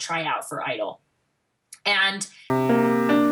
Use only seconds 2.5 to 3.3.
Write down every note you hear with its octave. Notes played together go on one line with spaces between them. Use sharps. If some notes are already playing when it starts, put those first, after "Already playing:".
Already playing: C3
A#3
D4